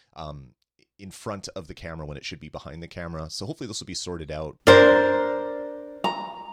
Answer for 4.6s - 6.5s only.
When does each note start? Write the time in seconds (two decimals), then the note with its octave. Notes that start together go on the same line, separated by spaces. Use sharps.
4.67 D4 A#4 C5 D5 A#5
6.04 A#5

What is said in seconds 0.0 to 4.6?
Um, in front of the camera when it should be behind the camera. So hopefully this will be sorted out.